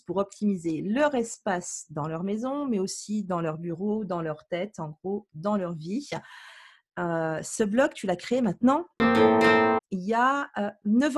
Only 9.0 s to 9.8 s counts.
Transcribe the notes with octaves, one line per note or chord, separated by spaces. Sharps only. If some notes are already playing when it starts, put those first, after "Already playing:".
Already playing: F3 A#3 C4
A2
F3 C4